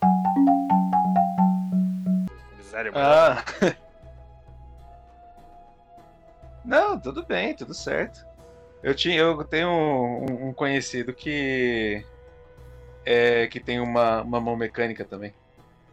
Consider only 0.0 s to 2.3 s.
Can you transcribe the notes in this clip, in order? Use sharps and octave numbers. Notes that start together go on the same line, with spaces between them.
F#3 F#5 G#5
G5 A5
C#4
F5 G5
F#3 G5 A5
F#5 G#5
F#3
F5 G5
F#3 G5 A5
F#3
F#3